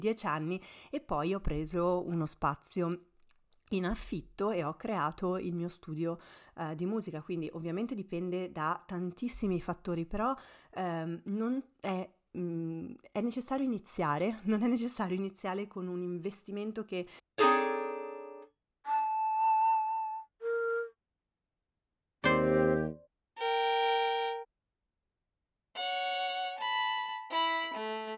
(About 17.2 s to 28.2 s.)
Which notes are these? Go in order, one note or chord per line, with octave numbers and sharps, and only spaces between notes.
C4 D4 D#4 G#4 A4 C#5
A5
A#4
D#2 C4 G4 C5 D5
A#4 G5
C#5 F#5
A5 B5
E4 B5
A3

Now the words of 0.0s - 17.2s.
dieci anni e poi ho preso uno spazio in affitto e ho creato il mio studio uh, di musica, quindi ovviamente dipende da tantissimi fattori, però um, non è Mm, è necessario iniziare, non è necessario iniziare con un investimento che